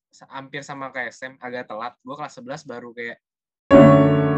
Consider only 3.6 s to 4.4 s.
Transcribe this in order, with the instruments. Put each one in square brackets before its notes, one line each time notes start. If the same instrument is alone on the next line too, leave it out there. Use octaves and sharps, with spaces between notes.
[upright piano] F#2 D3 A3 C#5